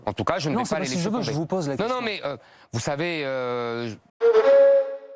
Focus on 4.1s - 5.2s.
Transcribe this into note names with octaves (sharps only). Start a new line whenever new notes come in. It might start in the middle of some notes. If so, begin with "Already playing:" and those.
A#4
A4
C#5